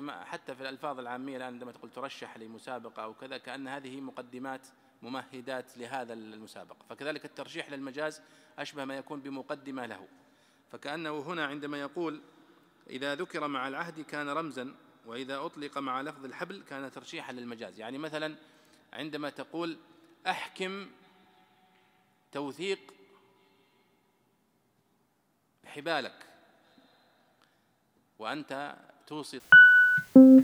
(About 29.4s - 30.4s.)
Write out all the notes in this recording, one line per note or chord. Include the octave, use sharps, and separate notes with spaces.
F#6
C4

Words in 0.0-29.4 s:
ما حتى في الألفاظ العامية الآن عندما تقول ترشح لمسابقة أو كذا كأن هذه مقدمات ممهدات لهذا المسابقة. فكذلك الترشيح للمجاز أشبه ما يكون بمقدمة له. فكأنه هنا عندما يقول إذا ذكر مع العهد كان رمزا وإذا أطلق مع لفظ الحبل كان ترشيحا للمجاز. يعني مثلا عندما تقول أحكم توثيق حبالك وأنت توصي